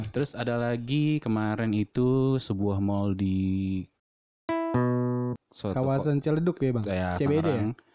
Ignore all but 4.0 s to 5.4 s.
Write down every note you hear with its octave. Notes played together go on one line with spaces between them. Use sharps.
E4
B2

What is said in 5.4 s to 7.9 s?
suatu Kawasan Ciledug ya bang. kayak CBD ya.